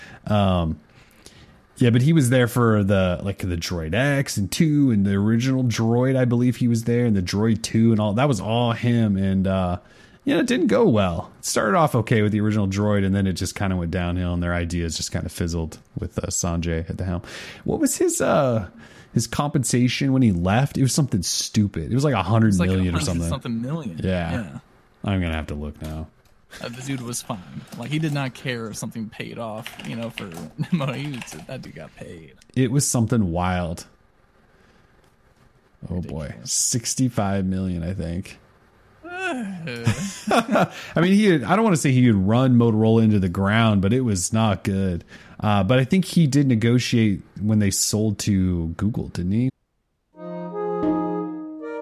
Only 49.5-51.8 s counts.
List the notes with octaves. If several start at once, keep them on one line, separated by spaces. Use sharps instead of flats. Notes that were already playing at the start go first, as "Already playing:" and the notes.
F3 D#4
F3 G#4
D#4
A#4 D5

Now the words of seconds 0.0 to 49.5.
Um, yeah, but he was there for the like the Droid X and two and the original Droid. I believe he was there and the Droid two and all that was all him. And uh, yeah, it didn't go well. It started off okay with the original Droid, and then it just kind of went downhill, and their ideas just kind of fizzled with uh, Sanjay at the helm. What was his uh his compensation when he left? It was something stupid. It was like a hundred like million or something. something million. Yeah. yeah. I'm gonna have to look now. Uh, the dude was fine. Like he did not care if something paid off. You know, for that dude got paid. It was something wild. Oh boy, sixty-five million, I think. I mean, he. Had, I don't want to say he would run Motorola into the ground, but it was not good. Uh, but I think he did negotiate when they sold to Google, didn't he?